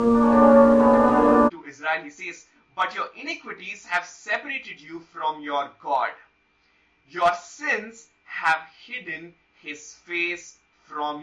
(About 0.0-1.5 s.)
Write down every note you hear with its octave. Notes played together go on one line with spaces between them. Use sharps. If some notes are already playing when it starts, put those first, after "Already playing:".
Already playing: A#2 A#3
D4
C#3 C#4
D3 D4
C#3 C#4
C#3 C#4
B2 B3
D3 D4
B2 B3
A#2 A#3
A#2 A#3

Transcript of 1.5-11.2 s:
to Israel, he says, But your iniquities have separated you from your God. Your sins have hidden his face from